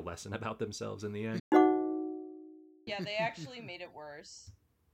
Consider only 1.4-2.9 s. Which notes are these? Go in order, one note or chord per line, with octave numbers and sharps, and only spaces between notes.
D#4 F#4 C5 D#5 F#5 D6